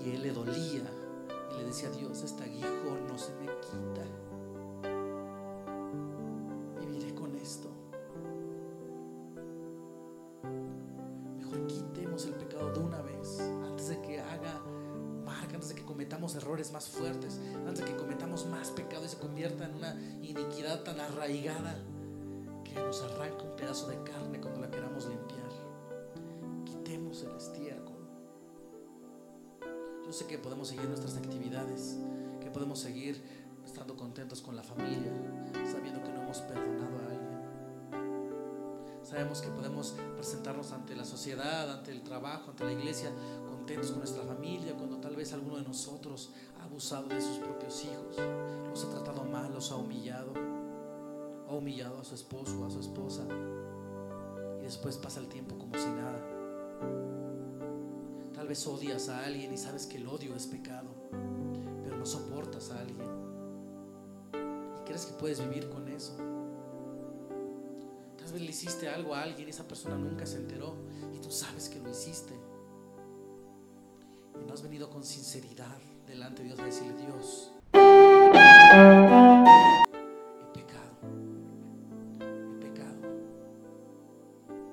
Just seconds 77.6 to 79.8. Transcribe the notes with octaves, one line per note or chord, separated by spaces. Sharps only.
G4
G#5
G3
B3
A#5